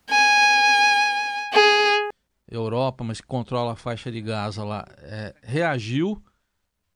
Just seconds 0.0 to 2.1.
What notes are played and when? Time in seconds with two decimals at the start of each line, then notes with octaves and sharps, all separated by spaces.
0.10 G#5
1.53 G#4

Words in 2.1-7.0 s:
Europa, mas que controla a faixa de Gaza lá, é, reagiu